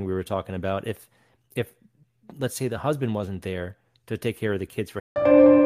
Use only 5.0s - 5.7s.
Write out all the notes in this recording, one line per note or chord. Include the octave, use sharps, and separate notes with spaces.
D5
D4 C5
C5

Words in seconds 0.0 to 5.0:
we were talking about. If if let's say the husband wasn't there, to take care of the kids for